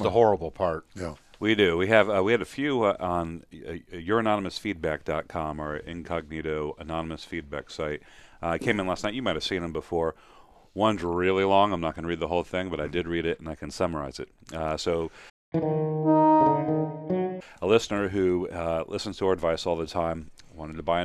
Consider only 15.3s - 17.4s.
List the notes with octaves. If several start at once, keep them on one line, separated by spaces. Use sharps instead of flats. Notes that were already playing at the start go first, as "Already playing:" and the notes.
E3
D#3
D#4
C#3
D3
D#3
F#3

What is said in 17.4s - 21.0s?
a listener who uh, listens to our advice all the time wanted to buy a